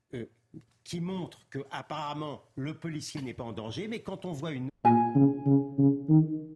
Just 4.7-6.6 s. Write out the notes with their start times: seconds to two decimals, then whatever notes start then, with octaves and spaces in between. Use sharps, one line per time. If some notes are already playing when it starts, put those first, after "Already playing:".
4.84 A#2 G#5
5.15 C#3
5.46 C#3
5.78 C#3
6.09 D#3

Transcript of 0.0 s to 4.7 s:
euh, qui montre que apparemment le policier n'est pas en danger, mais quand on voit une